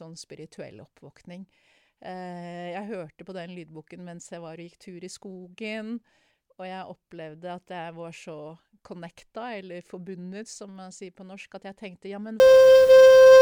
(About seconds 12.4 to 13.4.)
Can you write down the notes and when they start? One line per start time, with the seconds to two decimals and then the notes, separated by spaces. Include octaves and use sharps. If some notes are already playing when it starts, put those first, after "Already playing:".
Already playing: C5
12.88 C5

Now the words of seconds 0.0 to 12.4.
sånn spirituell oppvåkning. jeg hørte på den lydboken mens jeg var og gikk tur i skogen. Og jeg opplevde at jeg var så connecta, eller forbundet, som man sier på norsk, at jeg tenkte ja, men